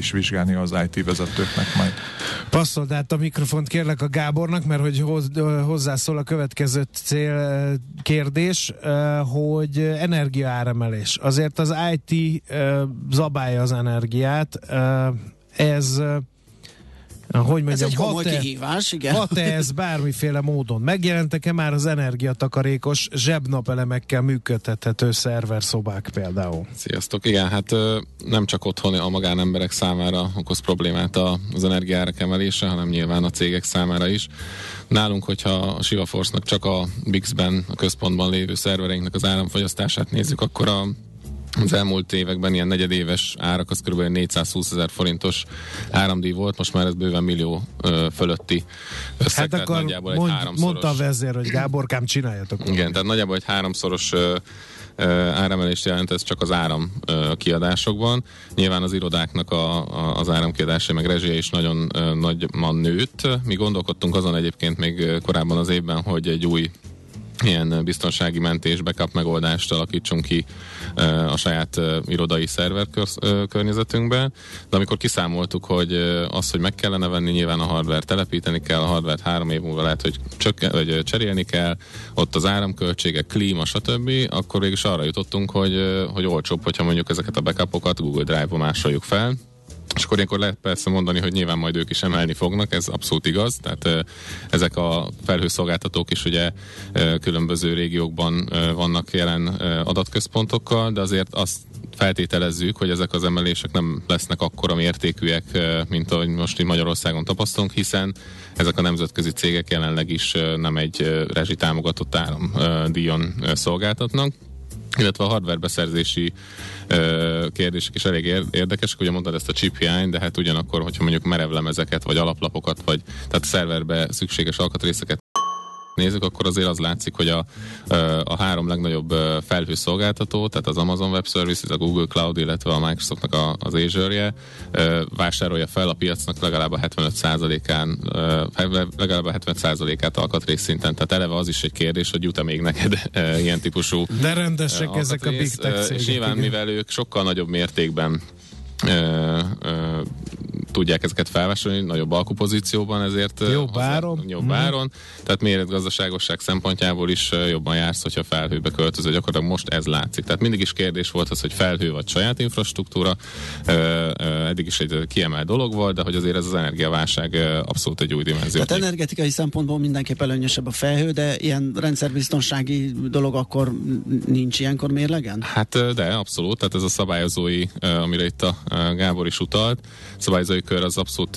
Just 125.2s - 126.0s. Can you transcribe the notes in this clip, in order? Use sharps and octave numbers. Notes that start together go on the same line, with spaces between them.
C#6